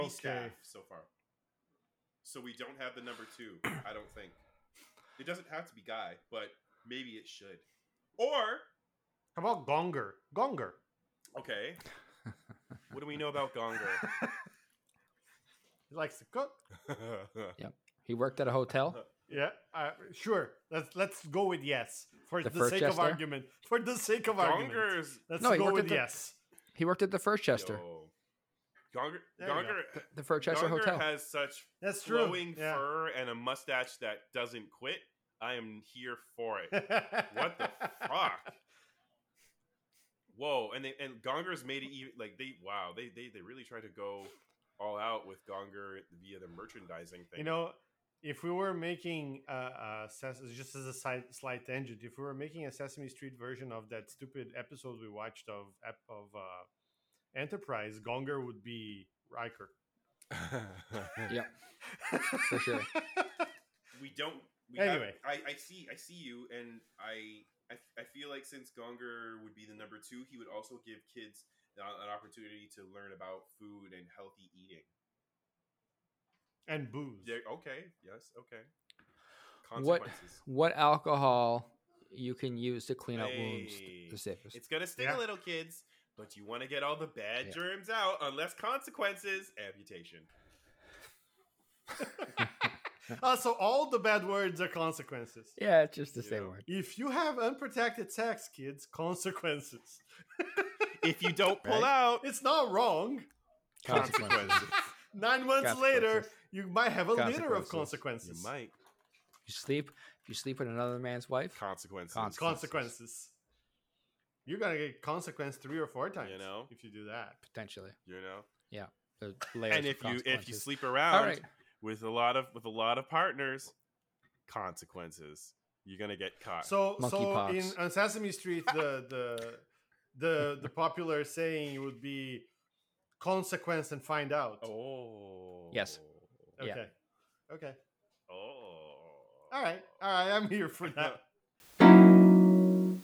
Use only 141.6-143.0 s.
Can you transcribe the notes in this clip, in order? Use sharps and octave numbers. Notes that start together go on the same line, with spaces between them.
F#3 A#3 C#4 D#4 E4 A#4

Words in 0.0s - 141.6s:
three okay. staff so far. So we don't have the number two. I don't think it doesn't have to be Guy, but maybe it should. Or How about Gonger? Gonger. okay, what do we know about Gonger? He likes to cook. Yep. He worked at a hotel. Yeah, uh, sure. Let's let's go with yes for The the, first sake of argument. For the sake of argument, Gonger's let's No, go with the- yes. He worked at the First Chester, Yo. Gonger, There you go. The First Chester Gonger Hotel. has such That's true. flowing Yeah. fur and a mustache that doesn't quit. I am here for it. what the fuck? Whoa! And they and Gonger's made it even like they wow they they they really tried to go all out with Gonger via the merchandising thing. You know, if we were making uh, uh Ses- just as a side, slight tangent, if we were making a Sesame Street version of that stupid episode we watched of of uh, Enterprise, Gonger would be Riker. yeah, for sure. we don't. We Anyway. have, I I see I see you, and I, I I feel like since Gonger would be the number two, he would also give kids an opportunity to learn about food and healthy eating. and booze. Yeah. Okay. Yes. Okay. What Consequences. what alcohol you can use to clean out wounds the safest? It's gonna sting Yeah. a little, kids, but you want to get all the bad Yeah. germs out. Unless consequences, amputation. Uh, so all the bad words are consequences. Yeah, it's just the same Yeah. word. If you have unprotected sex, kids, consequences. If you don't pull Right. out, It's not wrong. Consequences. Nine months later, you might have a litter of consequences. you might you sleep. If you sleep with another man's wife, consequences. Cons- Consequences. You're gonna get consequence three or four times. You know? if you do that. potentially. you know. Yeah. And if you if you sleep around all right, with a lot of with a lot of partners, consequences. You're gonna get caught. So, so Monkeypox. in on Sesame Street, the the the the popular saying would be consequence and find out. oh Yes. yeah. okay, okay, Oh. all right, all right. I'm here for that.